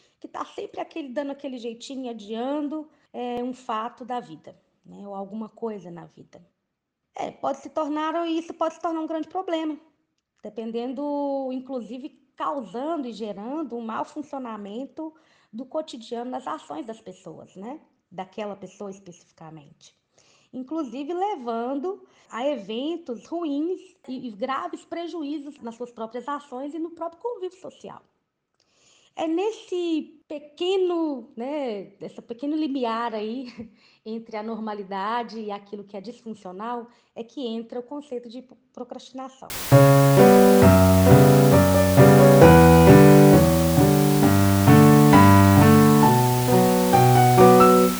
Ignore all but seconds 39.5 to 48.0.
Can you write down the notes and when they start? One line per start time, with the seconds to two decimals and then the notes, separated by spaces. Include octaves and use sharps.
39.72 C#3 C#5
40.17 G3 B3
40.62 F#2 E5
41.06 C#3 G3 B3
41.52 F#2 D5
41.74 D5
41.97 C#3 G3 B3 D5
42.19 C#5
42.41 E2 B4
42.87 D3 G3
43.32 E2 C#5
43.77 D3 G3
44.22 G2
44.67 D3 A3
45.13 G2 B5
45.57 D3 A3
46.03 B2 A5
46.48 F#3 B3
46.93 B2 G5
47.15 F#5
47.37 F#3 B3 D6
47.60 E6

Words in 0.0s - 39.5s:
que está sempre aquele, dando aquele jeitinho, adiando é, um fato da vida, né? ou alguma coisa na vida. É, pode se tornar, isso pode se tornar um grande problema, dependendo, inclusive, causando e gerando um mau funcionamento do cotidiano nas ações das pessoas, né? Daquela pessoa especificamente inclusive levando a eventos ruins e graves prejuízos nas suas próprias ações e no próprio convívio social. É nesse pequeno, né, essa pequeno limiar aí entre a normalidade e aquilo que é disfuncional, é que entra o conceito de procrastinação.